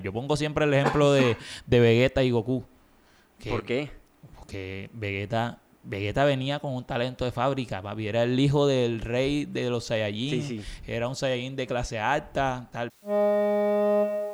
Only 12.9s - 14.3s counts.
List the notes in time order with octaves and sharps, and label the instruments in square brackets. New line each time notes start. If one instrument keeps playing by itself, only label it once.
[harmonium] G#3